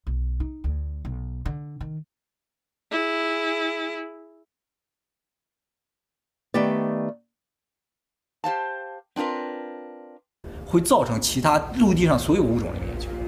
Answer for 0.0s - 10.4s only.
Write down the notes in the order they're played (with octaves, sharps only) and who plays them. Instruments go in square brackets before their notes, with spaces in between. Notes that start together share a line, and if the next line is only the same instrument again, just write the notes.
[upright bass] B1
D#4
D2
B1
D3
D#3
[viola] E4 G#4
[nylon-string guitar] D#3 A3 B3 G4 D5
[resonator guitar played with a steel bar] G4 C5 F5 A5
C4 D4 F4 A#4 B4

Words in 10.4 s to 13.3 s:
会造成其他陆地上所有物种的灭绝。